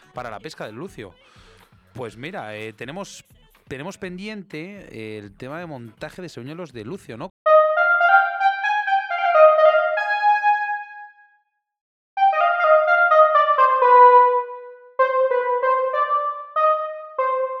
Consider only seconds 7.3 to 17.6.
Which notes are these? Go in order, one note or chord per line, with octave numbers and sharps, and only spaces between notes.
D#5
F5
F5
G5
G5
G#5
G5
F5
G5
F5
D#5
D#5
F5
G#5
G5
D#5
F5
F5
D#5
F5
D#5
D5
C5
B4
C5
B4
C5
D5
D#5
C5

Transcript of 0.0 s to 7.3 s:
para la pesca del lucio. Pues mira, eh, tenemos, tenemos pendiente eh, el tema de montaje de señuelos de lucio, ¿no?